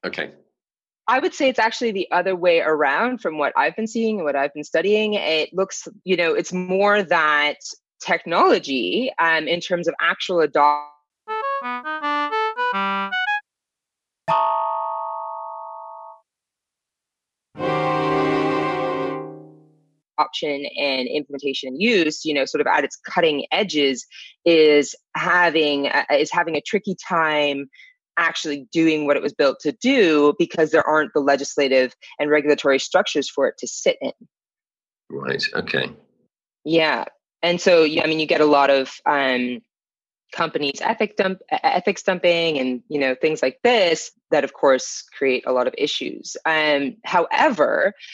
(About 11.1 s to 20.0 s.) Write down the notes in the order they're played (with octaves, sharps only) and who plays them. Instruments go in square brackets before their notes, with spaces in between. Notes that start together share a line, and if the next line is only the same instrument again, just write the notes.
[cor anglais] A4
C#5
B3
D#4
D4
A4
B4
G3
F#5
G#5
[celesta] E5 A5 A#5 C#6 D#6
[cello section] D#3 C#4 F#4 G4 C5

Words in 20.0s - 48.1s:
and implementation and use, you know, sort of at its cutting edges, is having uh, is having a tricky time actually doing what it was built to do because there aren't the legislative and regulatory structures for it to sit in. Right. Okay. Yeah. And so, yeah, I mean, you get a lot of um, companies ethic dump, ethics dumping and you know things like this that of course create a lot of issues um, however